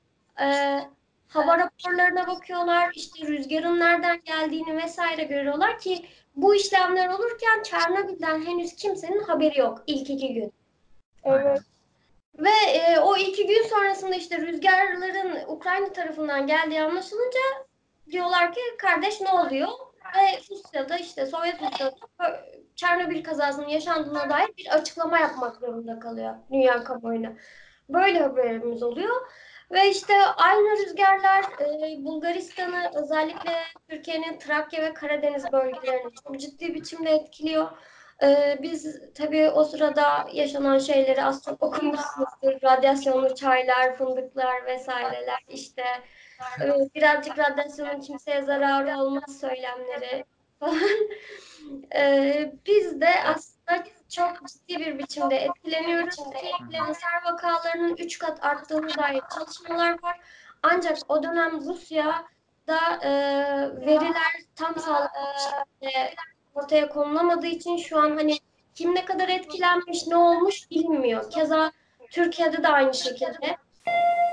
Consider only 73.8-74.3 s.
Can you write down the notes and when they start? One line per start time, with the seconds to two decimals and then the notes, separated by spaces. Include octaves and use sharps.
73.87 F5